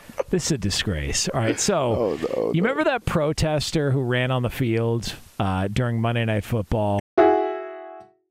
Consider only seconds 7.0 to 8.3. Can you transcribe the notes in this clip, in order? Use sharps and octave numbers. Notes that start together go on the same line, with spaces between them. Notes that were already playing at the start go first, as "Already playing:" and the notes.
E4 F#4 G#4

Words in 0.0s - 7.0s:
this is a disgrace. All right, so Oh, no, you no. remember that protester who ran on the field uh, during Monday Night Football?